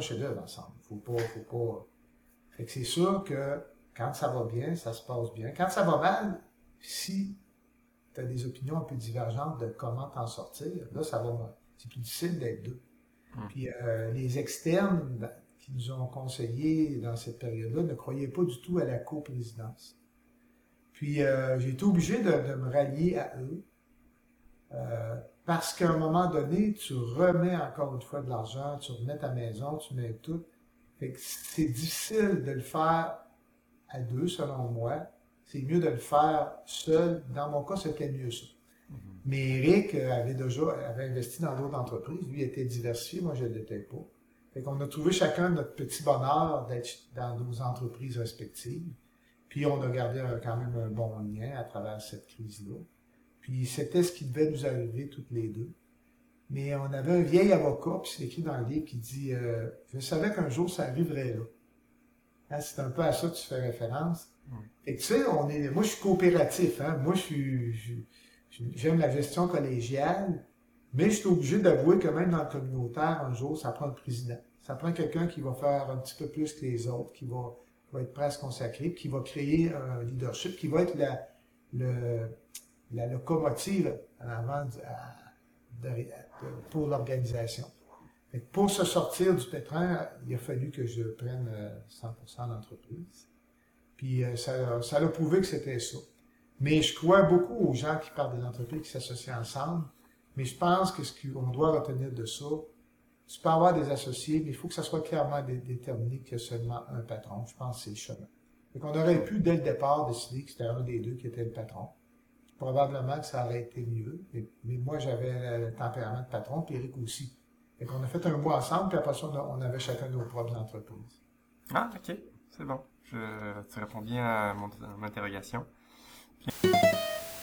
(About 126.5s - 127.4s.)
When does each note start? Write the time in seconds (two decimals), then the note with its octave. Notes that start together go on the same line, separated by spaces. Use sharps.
126.64 F#4
126.73 F5
126.83 E5
126.93 D#5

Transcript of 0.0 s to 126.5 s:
un chef-d'œuvre ensemble. Faut pas, faut pas. Fait que c'est sûr que quand ça va bien, ça se passe bien. Quand ça va mal, si tu as des opinions un peu divergentes de comment t'en sortir, là, ça va. C'est plus difficile d'être deux. Hum. Puis euh, les externes, qui nous ont conseillé dans cette période-là ne croyaient pas du tout à la coprésidence. Puis euh, j'ai été obligé de, me rallier à eux euh, parce qu'à un moment donné, tu remets encore une fois de l'argent, tu remets ta maison, tu mets tout. Fait que c'est difficile de le faire à deux, selon moi. C'est mieux de le faire seul. Dans mon cas, c'était mieux ça. Mm-hmm. Mais Eric avait déjà avait investi dans d'autres entreprises. Lui était diversifié, moi je ne l'étais pas. Fait qu'on a trouvé chacun notre petit bonheur d'être dans nos entreprises respectives. Puis on a gardé quand même un bon lien à travers cette crise-là. Puis c'était ce qui devait nous arriver toutes les deux. Mais on avait un vieil avocat, puis c'est écrit dans le livre, qui dit euh, Je savais qu'un jour ça arriverait là. Hein, c'est un peu à ça que tu fais référence. Et tu sais, on est. Moi, je suis coopératif, hein. Moi, je suis. J'aime la gestion collégiale. Mais je suis obligé d'avouer que même dans le communautaire, un jour, ça prend un président. Ça prend quelqu'un qui va faire un petit peu plus que les autres, qui va, va être presque consacré, qui va créer un leadership, qui va être la, le, la locomotive en avant de, pour l'organisation. Pour se sortir du pétrin, il a fallu que je prenne 100% euh, d'entreprise. Puis euh, ça, ça a prouvé que c'était ça. Mais je crois beaucoup aux gens qui parlent des entreprises qui s'associent ensemble mais je pense que ce qu'on doit retenir de ça, tu peux avoir des associés, mais il faut que ça soit clairement déterminé qu'il y a seulement un patron. Je pense que c'est le chemin. Fait qu'on aurait pu, dès le départ, décider que c'était un des deux qui était le patron. Probablement que ça aurait été mieux, mais, moi, j'avais le tempérament de patron, puis Eric aussi. Fait qu'on a fait un mois ensemble, puis après ça, on, avait chacun nos propres entreprises. Ah, ok. C'est bon. Je, tu réponds bien à mon, interrogation. Il